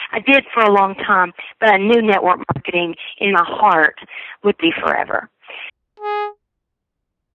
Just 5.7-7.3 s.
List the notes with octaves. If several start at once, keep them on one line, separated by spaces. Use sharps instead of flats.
G#4